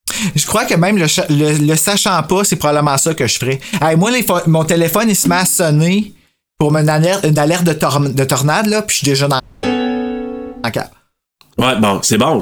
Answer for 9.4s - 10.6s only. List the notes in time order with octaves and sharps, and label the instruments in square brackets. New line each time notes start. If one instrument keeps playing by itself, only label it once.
[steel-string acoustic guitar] B3 C#4 A4 C#5 G5